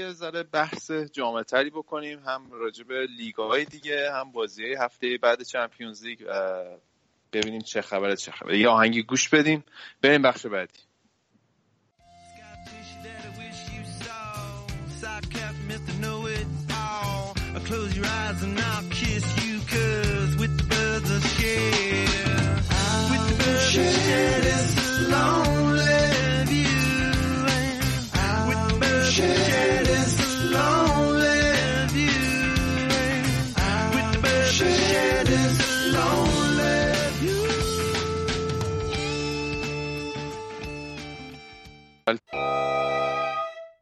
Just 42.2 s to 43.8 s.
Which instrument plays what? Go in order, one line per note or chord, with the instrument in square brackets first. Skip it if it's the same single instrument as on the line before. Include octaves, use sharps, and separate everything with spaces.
[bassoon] C#2 [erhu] E5 [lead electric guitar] G5 [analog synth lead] D#6